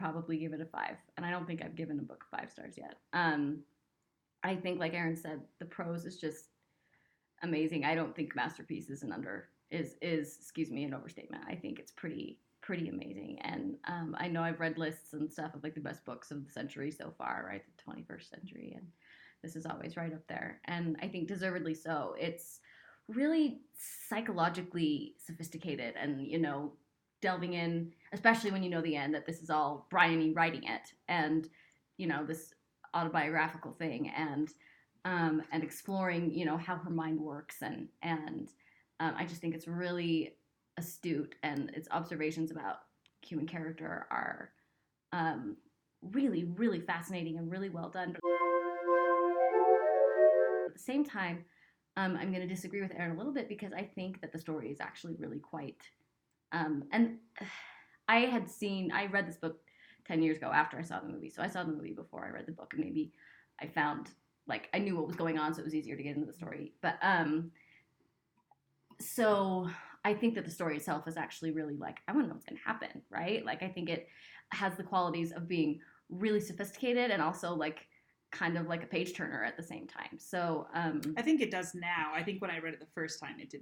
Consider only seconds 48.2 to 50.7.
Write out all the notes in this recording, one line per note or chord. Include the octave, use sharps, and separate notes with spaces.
F4 C5 C6
C5
F4
C5
F4 C5 C6
C5
F4
F5
C5 F#5
F#4 A4 A5
F#4 A4 C5 F#5
F#4 D#5
C#5
A4 C5 D#5
F#4
A4 C5
F#4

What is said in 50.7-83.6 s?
at the same time um, I'm going to disagree with Erin a little bit because I think that the story is actually really quite. Um, and I had seen, I read this book 10 years ago after I saw the movie. So I saw the movie before I read the book, and maybe I found, like, I knew what was going on, so it was easier to get into the story. But, um, so I think that the story itself is actually really like, I want to know what's going to happen, right? Like, I think it has the qualities of being really sophisticated and also, like, kind of like a page turner at the same time. So, um, i think it does now i think when i read it the first time it did